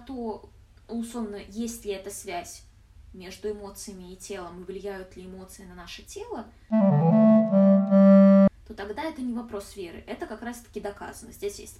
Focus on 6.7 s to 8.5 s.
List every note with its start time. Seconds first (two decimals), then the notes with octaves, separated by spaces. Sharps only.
6.72 A3
6.81 G3
6.91 D3
7.01 E3
7.11 A3
7.51 G3
7.90 G3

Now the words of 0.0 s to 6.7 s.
то, условно, есть ли эта связь между эмоциями и телом, и влияют ли эмоции на наше тело,